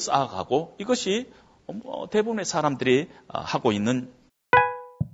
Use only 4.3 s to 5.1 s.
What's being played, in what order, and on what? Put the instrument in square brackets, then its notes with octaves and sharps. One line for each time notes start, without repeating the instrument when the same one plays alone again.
[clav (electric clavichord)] B4 G#5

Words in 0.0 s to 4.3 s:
쌓아가고 이것이 뭐 대부분의 사람들이 어, 하고 있는